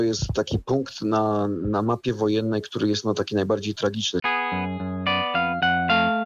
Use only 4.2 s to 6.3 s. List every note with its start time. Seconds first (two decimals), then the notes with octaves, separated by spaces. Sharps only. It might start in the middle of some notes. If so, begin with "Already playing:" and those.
4.24 B3 G#4
4.52 F#2
4.80 F#2
5.07 B3 D5
5.34 F2 F5
5.62 F2 F#5
5.90 A3 F5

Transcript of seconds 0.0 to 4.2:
jest taki punkt na, na mapie wojennej, który jest no, taki najbardziej tragiczny,